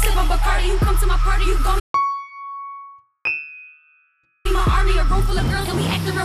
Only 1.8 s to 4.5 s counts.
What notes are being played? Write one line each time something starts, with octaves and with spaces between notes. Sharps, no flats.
C#6
D#7 E7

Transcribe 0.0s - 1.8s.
sip on Bacardi. You come to my party, you gon'